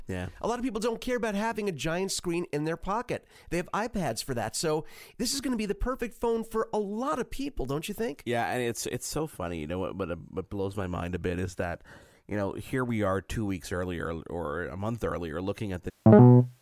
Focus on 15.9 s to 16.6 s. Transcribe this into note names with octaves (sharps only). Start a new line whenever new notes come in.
A2
G#3
B2